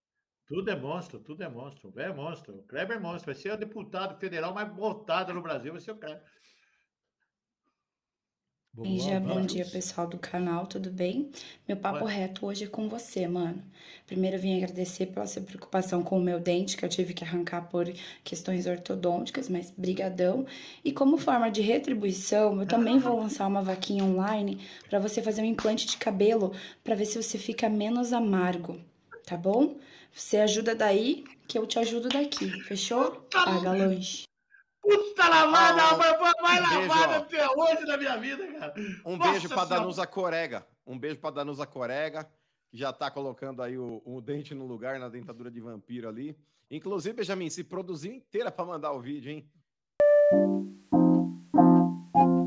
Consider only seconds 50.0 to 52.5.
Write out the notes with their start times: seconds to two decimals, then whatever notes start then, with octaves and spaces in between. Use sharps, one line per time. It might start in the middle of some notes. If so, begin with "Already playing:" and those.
Already playing: D5
50.31 G3 D4 F4
50.92 F3 C4 D#4
51.54 F3 C4 D#4
52.15 F3 C4 F4 G#5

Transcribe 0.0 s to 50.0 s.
Tudo é monstro, tudo é monstro. O é monstro. O Kleber é monstro. Vai ser o deputado federal mais votado no Brasil, vai ser o cara. Ija, bom dia pessoal do canal, tudo bem? Meu papo reto hoje é com você, mano. Primeiro vim agradecer pela sua preocupação com o meu dente, que eu tive que arrancar por questões ortodônticas, mas brigadão. E como forma de retribuição, eu também vou lançar uma vaquinha online para você fazer um implante de cabelo, para ver se você fica menos amargo, tá bom? Você ajuda daí, que eu te ajudo daqui, fechou? Paga lanche. Puta lavada, ah, mais um lavada até hoje na minha vida, cara. Um Nossa beijo para Danusa Corega. Um beijo para Danusa Corega, que já tá colocando aí o, o, dente no lugar, na dentadura de vampiro ali. Inclusive, Benjamin, se produziu inteira para mandar o vídeo, hein?